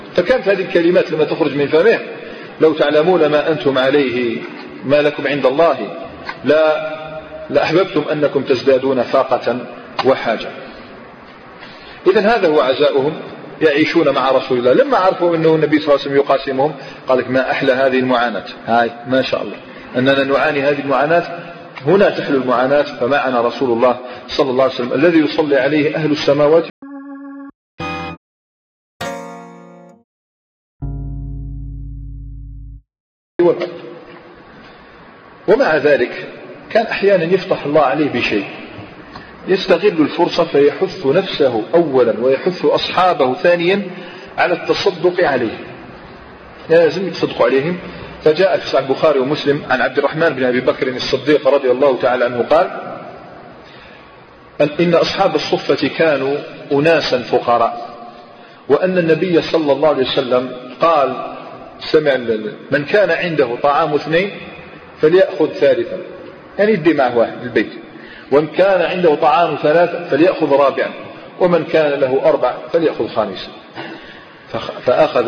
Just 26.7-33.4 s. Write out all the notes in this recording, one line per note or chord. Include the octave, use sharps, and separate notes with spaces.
C#4
F2 E3 D4 B4 G5 B5 D#6 G#6
F3 A#3 C#4
G#1 C#3